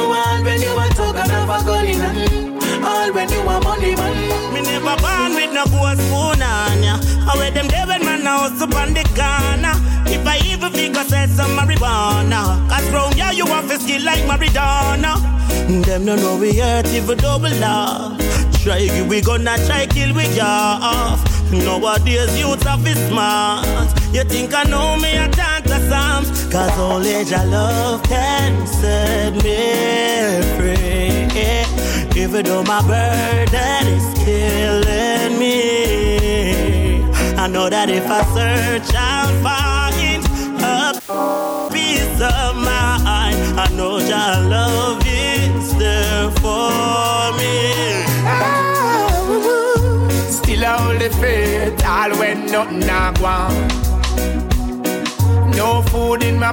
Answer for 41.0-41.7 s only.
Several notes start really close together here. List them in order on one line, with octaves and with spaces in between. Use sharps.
G3 D#3 C#4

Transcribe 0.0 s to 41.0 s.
all when you are talking of a gun in all when you want money, man. Me never born with no gold spoon on ya. How where them there when man house up on the corner. If I even figure say some marijuana. Cause round ya you want to skill like Maradona. Them no know we hurt if we double law. Try you, we gonna try kill we ya off. Nowadays youths are be smart. You think I know me, I the Psalms. Cause only your love can set me free. Even though my burden is killing me, I know that if I search, I'll find a